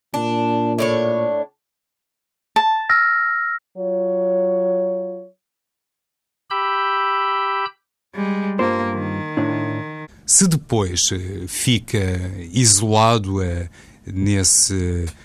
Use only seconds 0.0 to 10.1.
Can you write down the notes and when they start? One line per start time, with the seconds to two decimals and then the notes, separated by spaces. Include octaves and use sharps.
0.14 A#2 D4
0.79 A2 D4 C#5
2.56 A5
2.90 E6 F6 A#6
3.77 F#3 F4 C#5
6.50 G4 B5 E6 G6
8.15 G3 G#3
8.59 G2 A#3 F4 C5
8.92 D#3
9.37 A2 D4 E4